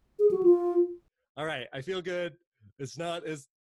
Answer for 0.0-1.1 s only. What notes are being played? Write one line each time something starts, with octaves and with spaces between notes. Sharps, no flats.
G#4
F#4
F4